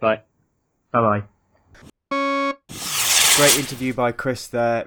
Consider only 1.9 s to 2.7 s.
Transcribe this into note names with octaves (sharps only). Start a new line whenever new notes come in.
C#4 C#5